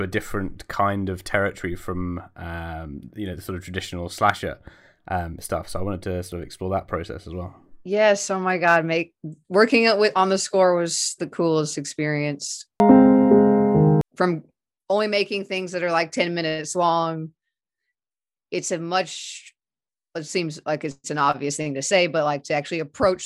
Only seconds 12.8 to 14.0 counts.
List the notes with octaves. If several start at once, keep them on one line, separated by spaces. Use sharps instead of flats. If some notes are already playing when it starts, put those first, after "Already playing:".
Already playing: G#3 F5 A#5
C4
G#3
D#3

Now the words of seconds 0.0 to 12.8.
a different kind of territory from um, you know the sort of traditional slasher um, stuff. So I wanted to sort of explore that process as well. Yes. Oh my God. Make working it with on the score was the coolest experience